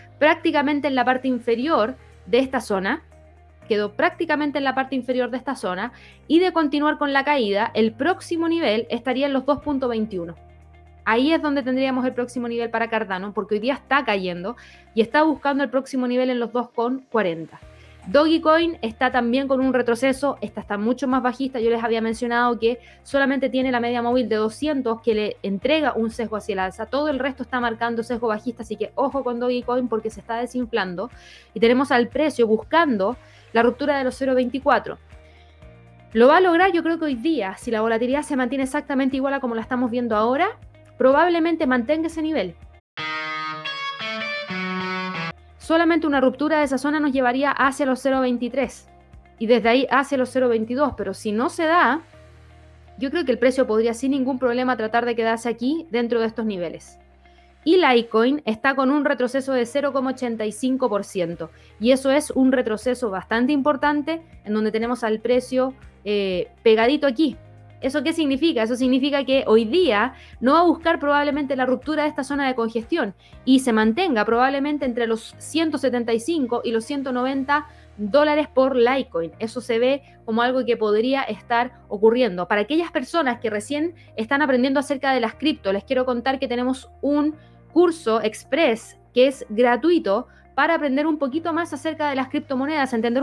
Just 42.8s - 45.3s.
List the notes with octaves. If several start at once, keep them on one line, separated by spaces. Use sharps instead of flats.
D#3
C#5
A3
D5
F#3
F#3
E3